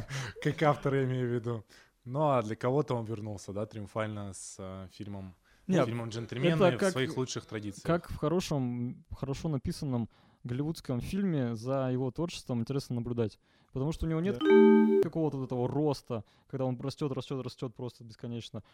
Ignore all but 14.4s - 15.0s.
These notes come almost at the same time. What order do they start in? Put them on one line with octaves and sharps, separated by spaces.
D#4 G4 A3